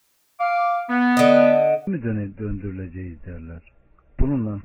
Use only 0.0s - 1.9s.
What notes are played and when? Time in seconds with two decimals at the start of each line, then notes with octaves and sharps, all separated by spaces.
0.40 F5 D6
0.90 B3
1.17 D3 D#5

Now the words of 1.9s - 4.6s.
mi döndürüleceğiz derler. Bununla